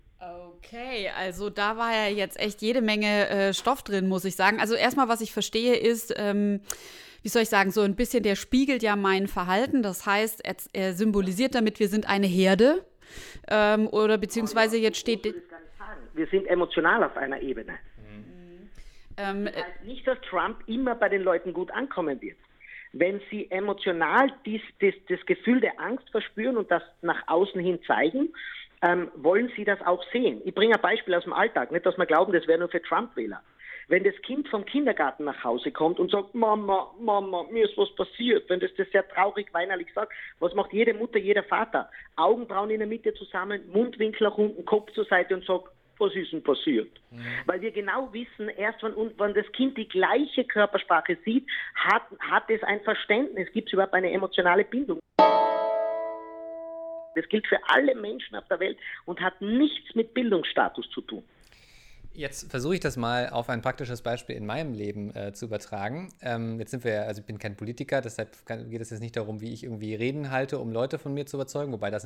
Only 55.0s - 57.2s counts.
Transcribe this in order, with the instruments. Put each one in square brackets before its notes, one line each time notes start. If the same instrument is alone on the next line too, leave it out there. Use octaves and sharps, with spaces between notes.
[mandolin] E4 [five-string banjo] A4 C#5 D#5